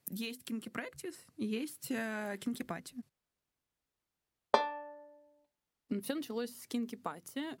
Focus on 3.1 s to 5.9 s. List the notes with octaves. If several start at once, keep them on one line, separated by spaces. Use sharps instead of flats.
D4